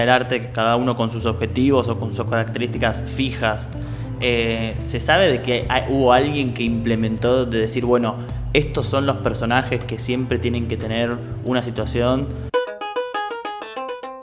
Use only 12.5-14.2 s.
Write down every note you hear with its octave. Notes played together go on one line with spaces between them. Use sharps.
B4
G#3
G#4
B4
G#4
A#4
G#4
A3
C4
B4
C4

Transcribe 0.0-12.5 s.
del arte, cada uno con sus objetivos o con sus características fijas, eh, ¿se sabe de que hubo alguien que implementó de decir, bueno, estos son los personajes que siempre tienen que tener una situación?